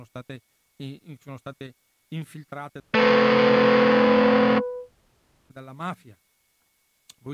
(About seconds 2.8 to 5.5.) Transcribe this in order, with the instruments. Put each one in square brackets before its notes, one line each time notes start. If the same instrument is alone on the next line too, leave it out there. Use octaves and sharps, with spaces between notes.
[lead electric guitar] A3 C4 [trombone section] B4